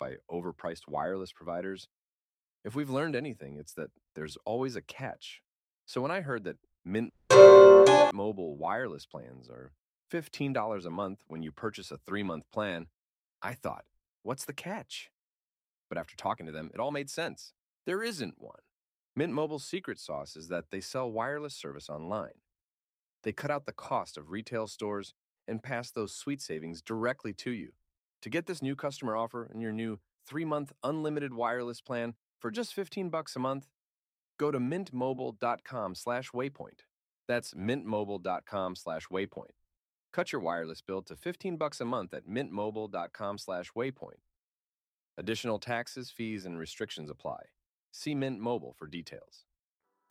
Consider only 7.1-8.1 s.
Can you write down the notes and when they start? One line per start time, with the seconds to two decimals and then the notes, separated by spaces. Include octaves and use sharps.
7.30 A#2 G3 F#4 C5
7.86 D4 G#5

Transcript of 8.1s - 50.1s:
Mobile wireless plans are $15 a month when you purchase a three month plan, I thought, what's the catch? But after talking to them, it all made sense. There isn't one. Mint Mobile's secret sauce is that they sell wireless service online. They cut out the cost of retail stores and pass those sweet savings directly to you. To get this new customer offer and your new 3-month unlimited wireless plan for just 15 bucks a month, go to mintmobile.com/waypoint. That's mintmobile.com/waypoint. Cut your wireless bill to 15 bucks a month at mintmobile.com/waypoint. Additional taxes, fees, and restrictions apply. See Mint Mobile for details.